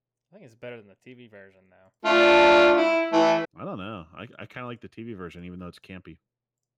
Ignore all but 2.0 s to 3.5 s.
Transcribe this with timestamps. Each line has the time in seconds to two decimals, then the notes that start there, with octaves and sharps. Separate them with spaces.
2.05 A3 D4 F4
2.77 E4
3.13 E3 A3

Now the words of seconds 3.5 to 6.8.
I don't know. I, I kind of like the TV version, even though it's campy.